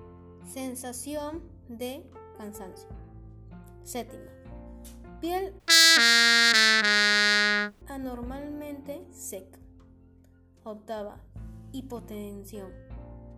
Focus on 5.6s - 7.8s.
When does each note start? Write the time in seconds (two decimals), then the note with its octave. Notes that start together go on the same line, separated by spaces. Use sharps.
5.69 E4
5.98 A#3
6.54 A3
6.83 G#3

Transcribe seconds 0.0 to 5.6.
sensación de cansancio. Séptima, piel